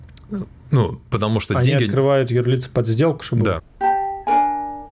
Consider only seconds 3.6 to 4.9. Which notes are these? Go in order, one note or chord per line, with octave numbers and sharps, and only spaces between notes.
G4 A5
D4 A#4 G#5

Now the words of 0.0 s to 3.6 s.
Ну, потому что Они деньги... открывают юрлицы под сделку, чтобы да.